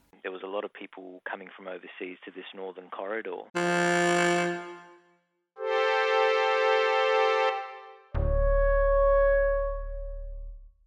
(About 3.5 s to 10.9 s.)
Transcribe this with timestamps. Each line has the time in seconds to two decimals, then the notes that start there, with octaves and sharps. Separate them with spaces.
3.55 F3
5.58 G4 A4 C5
8.15 D1 C#5